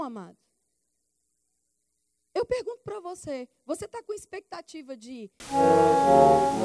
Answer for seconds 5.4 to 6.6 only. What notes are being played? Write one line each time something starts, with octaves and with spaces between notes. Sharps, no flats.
F#2 E3 C#4
D#2 C#3 F#3
A2
F#3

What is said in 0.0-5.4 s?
amado. Eu pergunto para você: você está com expectativa de